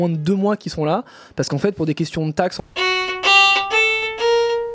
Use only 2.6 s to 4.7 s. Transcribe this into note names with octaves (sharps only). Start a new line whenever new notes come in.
F#4
G4
A4
A#4